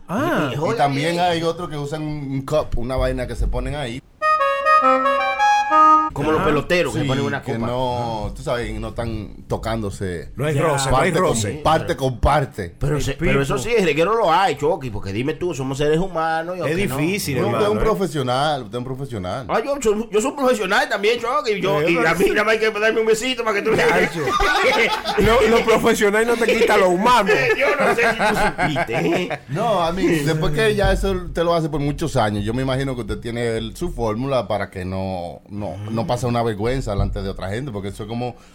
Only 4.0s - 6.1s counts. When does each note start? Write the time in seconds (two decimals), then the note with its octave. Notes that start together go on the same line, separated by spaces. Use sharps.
4.22 D#5
4.40 C#5
4.65 D#5
4.82 C4
5.05 C#5
5.20 G5
5.39 G#5
5.71 D#4